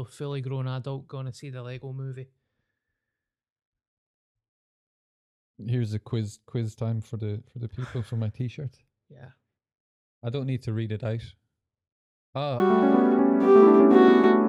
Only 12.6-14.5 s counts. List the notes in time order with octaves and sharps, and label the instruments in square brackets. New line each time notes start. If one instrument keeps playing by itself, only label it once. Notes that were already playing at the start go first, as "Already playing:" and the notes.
Already playing: [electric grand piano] G3 [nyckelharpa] F#4
[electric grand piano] A3
C#4
B3
C#4
[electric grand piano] B3 [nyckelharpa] G4
[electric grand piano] A3
E4
D4
C#4
[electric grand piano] B3 [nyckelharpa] F#4
[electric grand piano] B3
B3
A3